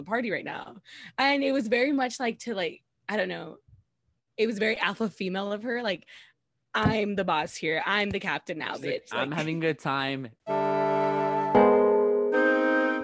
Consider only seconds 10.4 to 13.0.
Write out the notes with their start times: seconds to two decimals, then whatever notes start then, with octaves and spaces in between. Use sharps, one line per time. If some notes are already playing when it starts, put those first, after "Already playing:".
10.48 D3 G3 E5 A5
11.55 G#3 B3 A#4 C5
12.33 C4 D#4 G6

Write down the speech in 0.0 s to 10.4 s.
the party right now, and it was very much like to like, I don't know, it was very alpha female of her, like. I'm the boss here. I'm the captain now, She's like, bitch. I'm having a good time.